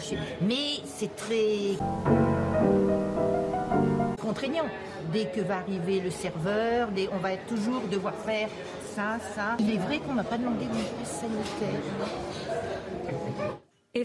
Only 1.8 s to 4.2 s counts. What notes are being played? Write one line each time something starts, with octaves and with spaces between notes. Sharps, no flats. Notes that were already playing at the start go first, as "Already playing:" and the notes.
Already playing: F#1 F#2 C#3 E3 A3 G5
F#1 F#2 C#3 E3 A3
D#5
G2 D#3 G3 B3 D5
D#5
G2 D#3 G3 B3 E5
F5
F#5
G2 D3 F#3 A#3 F5
F5